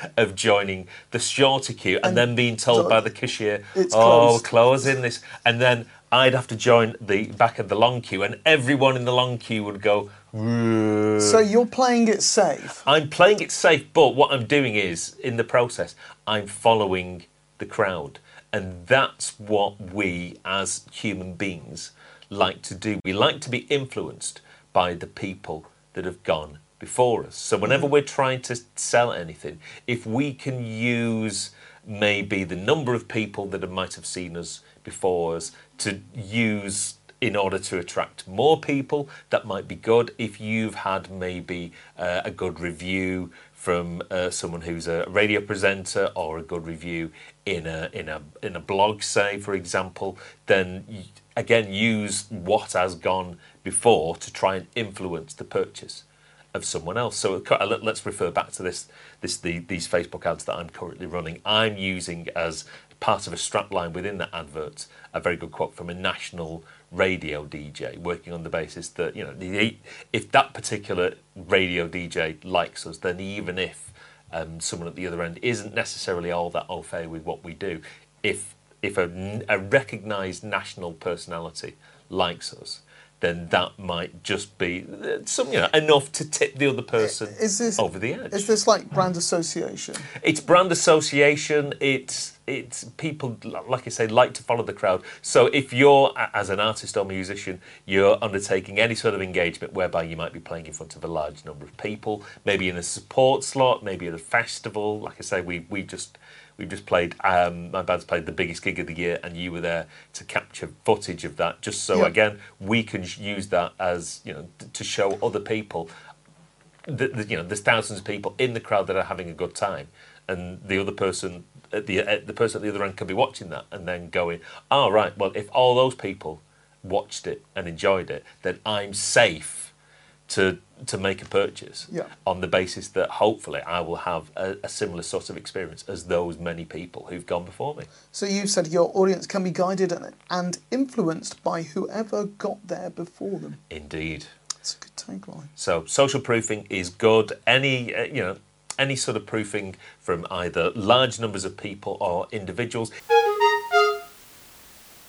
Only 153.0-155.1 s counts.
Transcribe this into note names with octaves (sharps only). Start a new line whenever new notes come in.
A#4 G#5
G#4
G#4 A#5
G#4 F5